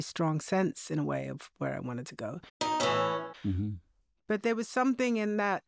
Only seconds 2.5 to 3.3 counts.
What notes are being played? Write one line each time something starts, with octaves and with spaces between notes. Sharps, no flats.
D#4
A2 E3 C#4